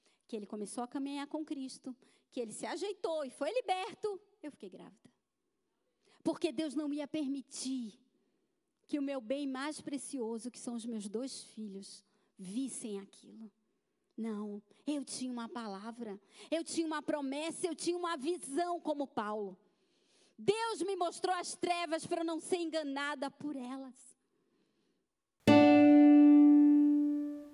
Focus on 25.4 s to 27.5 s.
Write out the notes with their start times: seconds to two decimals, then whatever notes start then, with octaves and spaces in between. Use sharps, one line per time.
25.47 D4 F#5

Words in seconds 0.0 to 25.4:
que ele começou a caminhar com Cristo, que ele se ajeitou e foi liberto, eu fiquei grávida. Porque Deus não ia permitir que o meu bem mais precioso, que são os meus dois filhos, vissem aquilo. Não, eu tinha uma palavra, eu tinha uma promessa, eu tinha uma visão como Paulo. Deus me mostrou as trevas para não ser enganada por elas.